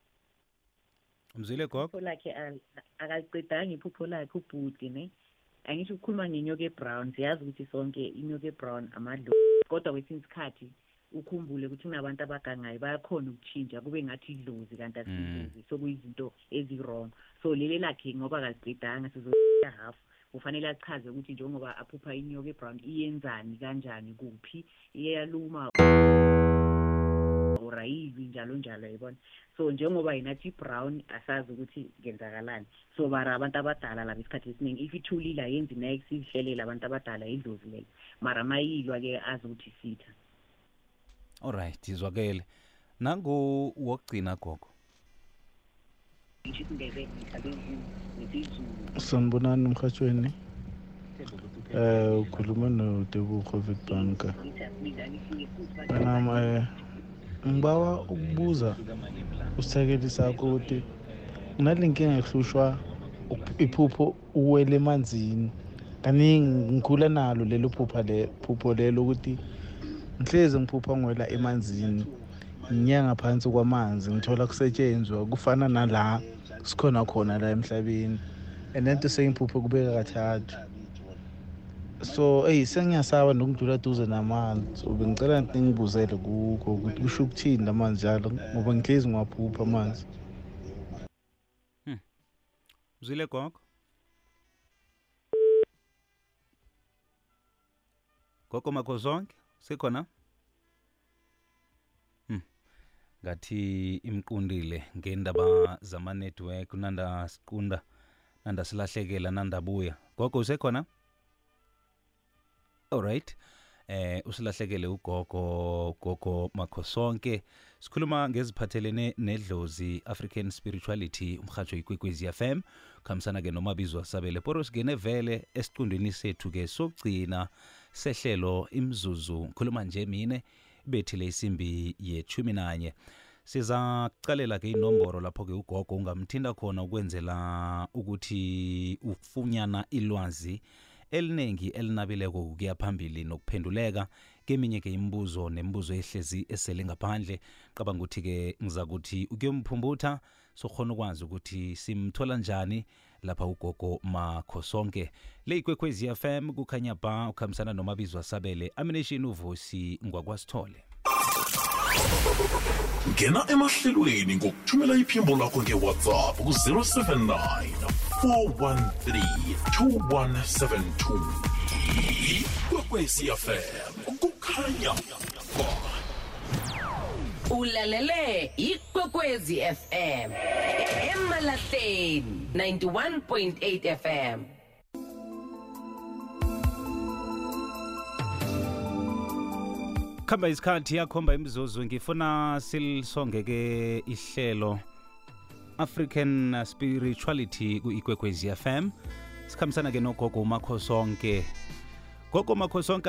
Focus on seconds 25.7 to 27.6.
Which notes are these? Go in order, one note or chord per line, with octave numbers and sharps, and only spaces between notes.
E2 C7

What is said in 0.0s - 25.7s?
mzwile gogo iphupho lakhe al- akaliqedanga iphupho lakhe ubhuti ne? Angisho ukukhuluma ngenyoka ebrown siyazi ukuthi sonke inyoka ebrown amadlo kodwa kwesinye isikhathi ukhumbule ukuthi kunabantu abagangayo bayakhona ukutshintsha kube ngathi idlozi kanti asidlozi sokuyizinto ezi-wrong. So leli lakhe ngoba kaliqedanga sizoya half. Kufanele achaze ukuthi njengoba aphupha inyoka ebrown iyenzani kanjani kuphi? Iyaluma